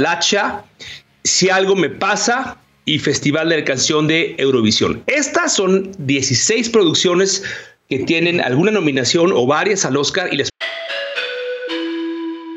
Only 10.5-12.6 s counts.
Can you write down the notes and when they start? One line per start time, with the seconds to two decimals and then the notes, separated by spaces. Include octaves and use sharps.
10.61 E5
10.89 C#5
11.15 B4
11.69 E4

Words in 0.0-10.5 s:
Lacha, Si algo me pasa y Festival de la Canción de Eurovisión. Estas son 16 producciones que tienen alguna nominación o varias al Oscar y les